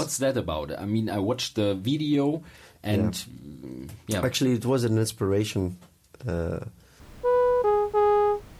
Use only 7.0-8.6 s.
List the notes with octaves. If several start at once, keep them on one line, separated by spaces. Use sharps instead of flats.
B4
G#4
G#4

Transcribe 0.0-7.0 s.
What's that about? I mean, I watched the video, and yeah, yeah. actually, it was an inspiration uh,